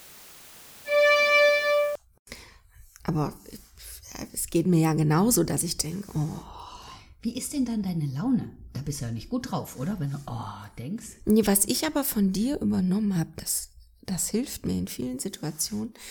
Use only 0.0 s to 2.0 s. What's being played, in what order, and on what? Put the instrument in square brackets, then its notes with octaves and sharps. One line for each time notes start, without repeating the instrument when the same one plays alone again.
[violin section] D5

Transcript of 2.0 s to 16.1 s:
Aber äh, es geht mir ja genauso, dass ich denke, oh. Wie ist denn dann deine Laune? Da bist du ja nicht gut drauf, oder? Wenn du, oh, denkst. Nee, was ich aber von dir übernommen habe, das das hilft mir in vielen Situationen,